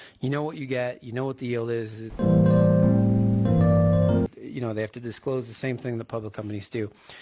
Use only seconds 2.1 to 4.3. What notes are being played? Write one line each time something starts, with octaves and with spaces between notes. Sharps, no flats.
A2 E3 G3 A#3 C5
C5
D5
A2 G3 C4
G2 E3 A#3 C5
D5
C5
F3 A3 C4 A#4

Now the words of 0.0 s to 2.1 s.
you know what you get. You know what the yield is.